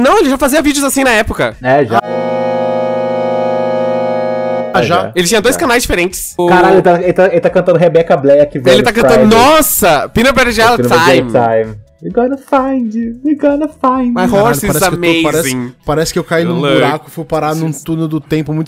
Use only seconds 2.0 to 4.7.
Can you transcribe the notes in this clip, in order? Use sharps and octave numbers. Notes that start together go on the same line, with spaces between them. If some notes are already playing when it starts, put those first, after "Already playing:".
B2 F3 A#3 D#5 F#5 G#5